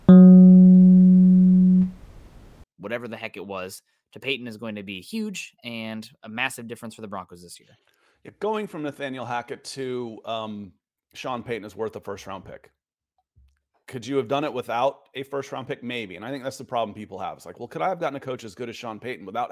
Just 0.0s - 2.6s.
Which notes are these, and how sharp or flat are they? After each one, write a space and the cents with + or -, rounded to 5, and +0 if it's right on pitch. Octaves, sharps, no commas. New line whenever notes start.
F#3 -10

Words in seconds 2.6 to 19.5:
whatever the heck it was to Payton is going to be huge and a massive difference for the Broncos this year. Yeah, going from Nathaniel Hackett to um, Sean Payton is worth a first round pick. Could you have done it without a first round pick? Maybe. And I think that's the problem people have. It's like, well, could I have gotten a coach as good as Sean Payton without